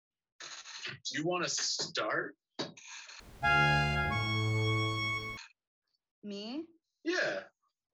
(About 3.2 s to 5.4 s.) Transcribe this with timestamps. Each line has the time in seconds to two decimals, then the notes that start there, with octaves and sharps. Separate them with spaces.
3.43 D2 F5 G#5
4.11 A2 A3 C#6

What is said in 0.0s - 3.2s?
Do you want to start?